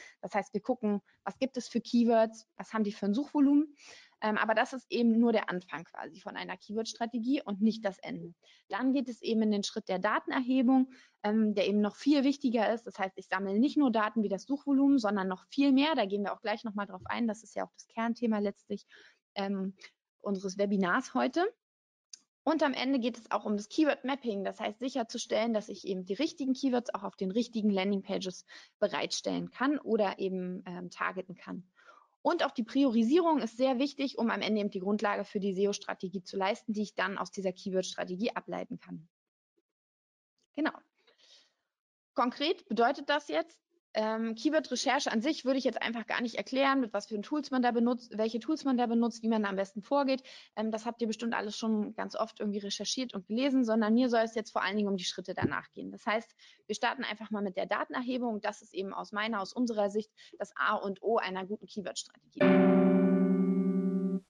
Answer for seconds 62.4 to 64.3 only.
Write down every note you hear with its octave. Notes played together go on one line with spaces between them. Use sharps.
F#3 G3 C4 F#4 D5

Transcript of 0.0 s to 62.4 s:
Das heißt, wir gucken, was gibt es für Keywords, was haben die für ein Suchvolumen. Ähm, aber das ist eben nur der Anfang quasi von einer Keyword-Strategie und nicht das Ende. Dann geht es eben in den Schritt der Datenerhebung, ähm, der eben noch viel wichtiger ist. Das heißt, ich sammle nicht nur Daten wie das Suchvolumen, sondern noch viel mehr. Da gehen wir auch gleich nochmal drauf ein. Das ist ja auch das Kernthema letztlich ähm, unseres Webinars heute. Und am Ende geht es auch um das Keyword Mapping, das heißt sicherzustellen, dass ich eben die richtigen Keywords auch auf den richtigen Landingpages bereitstellen kann oder eben ähm, targeten kann. Und auch die Priorisierung ist sehr wichtig, um am Ende eben die Grundlage für die SEO-Strategie zu leisten, die ich dann aus dieser Keyword-Strategie ableiten kann. Genau. Konkret bedeutet das jetzt, ähm, Keyword-Recherche an sich würde ich jetzt einfach gar nicht erklären, mit was für Tools man da benutzt, welche Tools man da benutzt, wie man da am besten vorgeht. Ähm, das habt ihr bestimmt alles schon ganz oft irgendwie recherchiert und gelesen, sondern mir soll es jetzt vor allen Dingen um die Schritte danach gehen. Das heißt, wir starten einfach mal mit der Datenerhebung. Das ist eben aus meiner, aus unserer Sicht das A und O einer guten Keyword-Strategie,